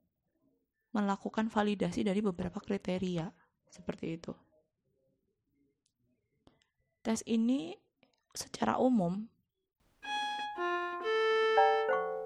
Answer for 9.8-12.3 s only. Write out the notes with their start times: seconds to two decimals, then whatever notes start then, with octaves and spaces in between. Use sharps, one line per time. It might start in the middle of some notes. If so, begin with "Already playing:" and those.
10.05 G#5
10.57 F4
11.02 A4
11.57 D5 G5 A#5
11.89 C5 F#5 C#6